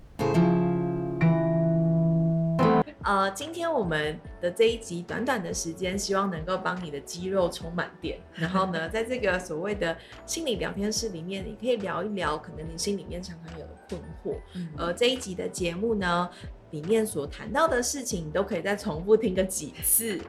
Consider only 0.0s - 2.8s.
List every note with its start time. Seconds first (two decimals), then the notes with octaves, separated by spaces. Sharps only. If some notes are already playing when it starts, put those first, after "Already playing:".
0.19 A2 C#3 C5
0.34 C#3 F3 E4
1.21 E3 A#6 D7
2.59 E3 G3 A3 B3 C4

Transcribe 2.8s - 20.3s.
呃，今天我们的这一集短短的时间，希望能够帮你的肌肉充满电。然后呢，在这个所谓的心理聊天室里面，你可以聊一聊可能你心里面常常有的困惑。嗯，而这一集的节目呢，里面所谈到的事情，你都可以再重复听个几次。